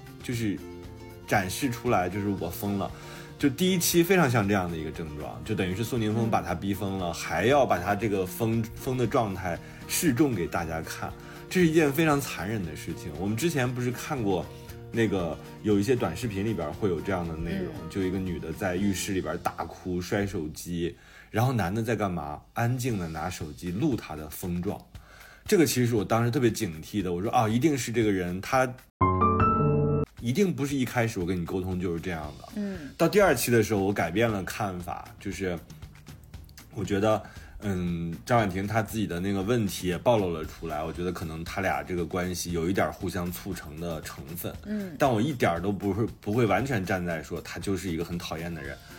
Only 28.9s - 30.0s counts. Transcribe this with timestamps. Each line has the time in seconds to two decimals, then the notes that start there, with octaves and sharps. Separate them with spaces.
29.01 F#2 C6
29.21 A3 D6
29.40 F#1 E6
29.59 D3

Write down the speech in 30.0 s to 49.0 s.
一定不是一开始我跟你沟通就是这样的。嗯，到第二期的时候，我改变了看法，就是我觉得。嗯，张婉婷她自己的那个问题也暴露了出来，我觉得可能他俩这个关系有一点互相促成的成分。嗯，但我一点都不是不会完全站在说他就是一个很讨厌的人，